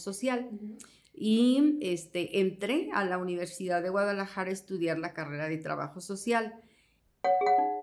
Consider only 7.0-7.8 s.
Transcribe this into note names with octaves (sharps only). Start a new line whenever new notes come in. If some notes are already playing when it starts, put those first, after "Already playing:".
C#5 F#5
G#4
F#5
D#4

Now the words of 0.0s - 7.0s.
social. Y este, entré a la Universidad de Guadalajara a estudiar la carrera de trabajo social.